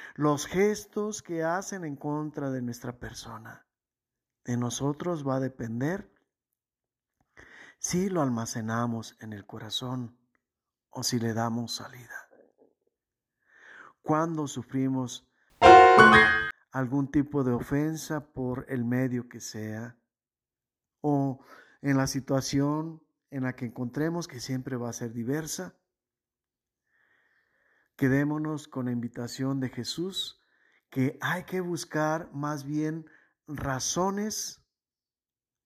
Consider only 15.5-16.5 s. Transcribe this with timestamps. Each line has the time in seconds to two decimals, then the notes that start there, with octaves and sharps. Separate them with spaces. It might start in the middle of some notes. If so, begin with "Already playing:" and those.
15.62 F4 F#4 A#4 C5 F5 A#5
15.97 A3 C6 C#6 F#6
16.12 D#6 G6 G#6 A#6 C7